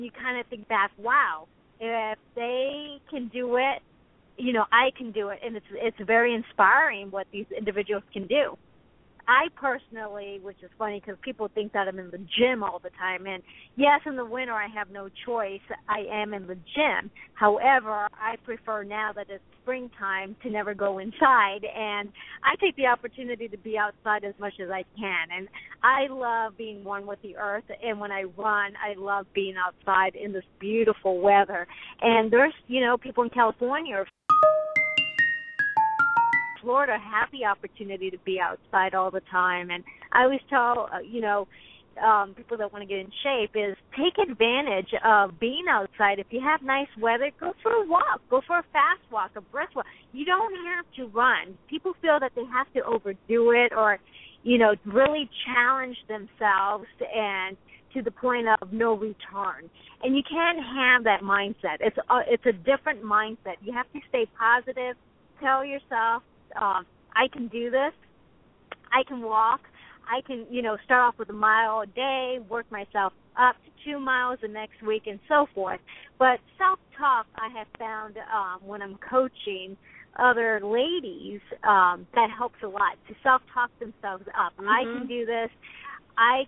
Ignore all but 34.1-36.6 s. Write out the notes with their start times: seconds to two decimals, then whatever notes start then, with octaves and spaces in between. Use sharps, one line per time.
34.30 D#6
34.43 D#5
34.76 C7
34.98 F7
35.19 A#6
35.59 G#6
35.77 A5
35.99 F6
36.17 A#5
36.33 B6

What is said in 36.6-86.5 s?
Florida have the opportunity to be outside all the time, and I always tell, uh, you know um, people that want to get in shape is take advantage of being outside. If you have nice weather, go for a walk, go for a fast walk, a brisk walk. You don't have to run. People feel that they have to overdo it or, you know, really challenge themselves and to the point of no return. And you can't have that mindset. It's a, it's a different mindset. You have to stay positive. Tell yourself, um, I can do this. I can walk. I can, you know, start off with a mile a day, work myself up to two miles the next week, and so forth. But self talk, I have found um, when I'm coaching other ladies, um, that helps a lot to self talk themselves up. Mm-hmm. I can do this. I